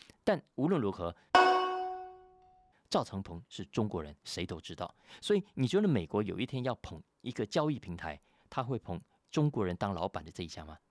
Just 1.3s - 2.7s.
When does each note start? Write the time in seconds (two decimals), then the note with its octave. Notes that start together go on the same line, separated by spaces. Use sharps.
1.35 F#4